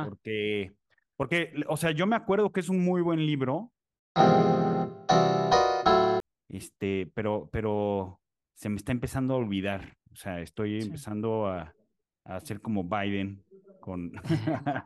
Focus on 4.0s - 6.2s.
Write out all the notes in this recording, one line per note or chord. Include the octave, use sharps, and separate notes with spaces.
E2 G#2 C3 D#3 F3
C2 E3 F4 F#4 D5
F4 F#4 A#4 B4 D5 D#5
A2 F#3 A3 E4 F4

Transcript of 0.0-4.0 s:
porque, porque, o sea, yo me acuerdo que es un muy buen libro,